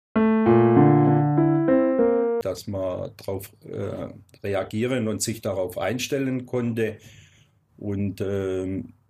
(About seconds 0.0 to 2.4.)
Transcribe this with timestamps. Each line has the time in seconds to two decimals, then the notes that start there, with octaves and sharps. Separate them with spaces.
0.16 A3
0.46 A#2
0.76 D3
1.07 D3
1.37 E4
1.68 C4
1.99 A#3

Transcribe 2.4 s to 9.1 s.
dass man darauf äh, reagieren und sich darauf einstellen konnte. Und äh,